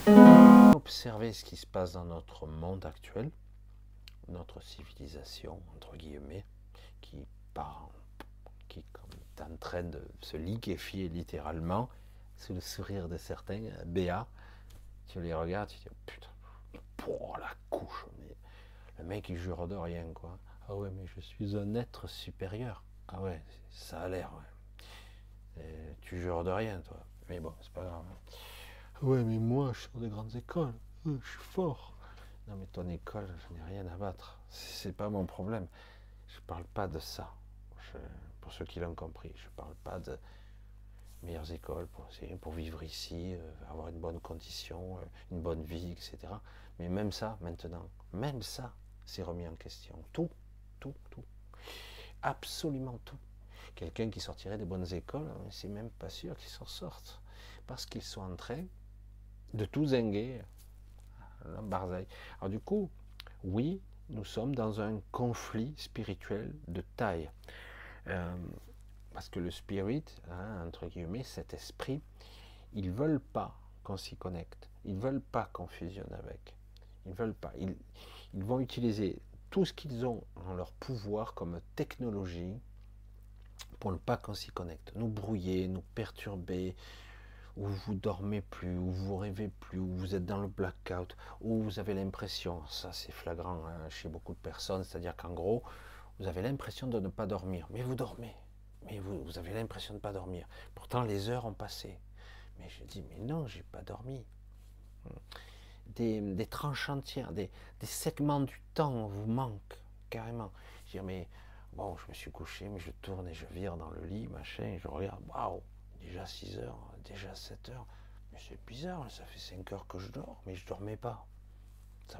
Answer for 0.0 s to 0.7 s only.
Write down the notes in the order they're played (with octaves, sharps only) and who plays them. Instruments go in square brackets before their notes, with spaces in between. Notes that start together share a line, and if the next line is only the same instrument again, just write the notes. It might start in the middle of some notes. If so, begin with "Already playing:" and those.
[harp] G#3
B3
F3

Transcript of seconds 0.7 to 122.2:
observer ce qui se passe dans notre monde actuel, notre civilisation, entre guillemets, qui part, qui est en train de se liquéfier littéralement, sous le sourire de certains, Béa, tu les regardes, tu dis, oh, putain, pour la couche, le mec il jure de rien, quoi. Ah ouais, mais je suis un être supérieur. Ah ouais, ça a l'air, ouais. tu jures de rien, toi. Mais bon, c'est pas grave. Ouais, mais moi, je suis dans des grandes écoles. je suis fort. Non, mais ton école, je n'ai rien à battre. C'est pas mon problème. Je parle pas de ça. pour ceux qui l'ont compris, je parle pas de meilleures écoles pour, pour vivre ici, euh, avoir une bonne condition, euh, une bonne vie, etc. Mais même ça, maintenant, même ça, c'est remis en question. Tout, tout, tout. Absolument tout. Quelqu'un qui sortirait des bonnes écoles, c'est même pas sûr qu'il s'en sorte. Parce qu'ils sont en train de tout zinguer. Alors du coup, oui, nous sommes dans un conflit spirituel de taille. Euh, parce que le spirit, hein, entre guillemets, cet esprit, ils veulent pas qu'on s'y connecte. Ils veulent pas qu'on fusionne avec. Ils veulent pas. Ils, ils vont utiliser tout ce qu'ils ont en leur pouvoir comme technologie pour ne pas qu'on s'y connecte. Nous brouiller, nous perturber, où vous dormez plus, où vous rêvez plus, où vous êtes dans le blackout, où vous avez l'impression, ça c'est flagrant hein, chez beaucoup de personnes, c'est-à-dire qu'en gros, vous avez l'impression de ne pas dormir, mais vous dormez, mais vous, vous avez l'impression de ne pas dormir. Pourtant les heures ont passé. Mais je dis, mais non, j'ai pas dormi. Des, tranches entières, des, segments du temps vous manquent, carrément. Je mais bon, je me suis couché, mais je tourne et je vire dans le lit, machin, et je regarde, waouh, déjà 6 heures, déjà 7 heures. Mais c'est bizarre, ça fait 5 heures que je dors, mais je dormais pas. Ça